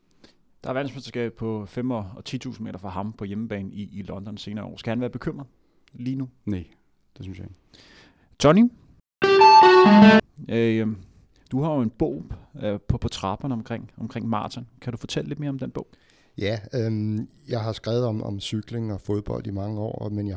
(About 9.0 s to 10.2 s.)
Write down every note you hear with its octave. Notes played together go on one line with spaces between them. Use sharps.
G4
A5
F#4
G#3
A3